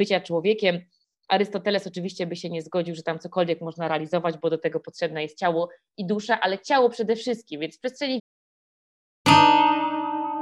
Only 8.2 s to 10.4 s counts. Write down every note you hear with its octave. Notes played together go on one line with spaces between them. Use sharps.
D4 D#4